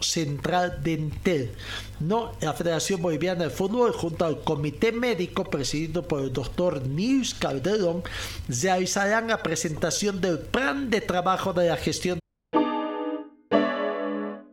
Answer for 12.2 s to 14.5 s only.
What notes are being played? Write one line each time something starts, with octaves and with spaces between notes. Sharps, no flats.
B3 D4 D#4 G#4 A5 D6
G#3 B3 D4 C#5 D5 E5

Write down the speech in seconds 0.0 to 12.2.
central de Entel. No, la Federación Boliviana de Fútbol, junto al Comité Médico presidido por el doctor Nils Calderón, realizarán la presentación del plan de trabajo de la gestión